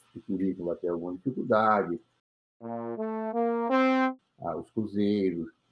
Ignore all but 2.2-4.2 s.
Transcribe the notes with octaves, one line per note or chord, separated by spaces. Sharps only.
A#2
A3
A#3
C4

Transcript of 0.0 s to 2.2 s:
O turismo vai ter alguma dificuldade,